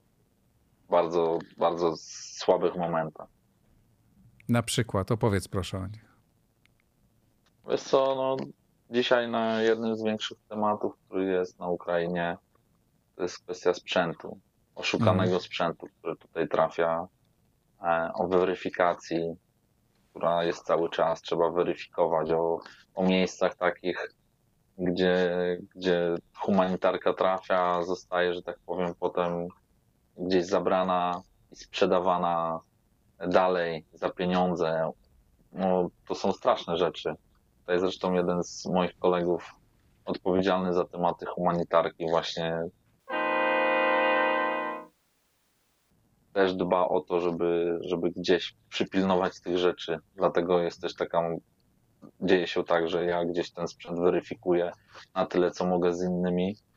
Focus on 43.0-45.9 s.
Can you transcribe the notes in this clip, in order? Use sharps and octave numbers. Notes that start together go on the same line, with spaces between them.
F3 A#3 C4 D#4 B4 C5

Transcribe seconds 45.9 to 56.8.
też dba o to, żeby, żeby gdzieś przypilnować tych rzeczy. Dlatego jest też taka, dzieje się tak, że ja gdzieś ten sprzęt weryfikuję na tyle, co mogę z innymi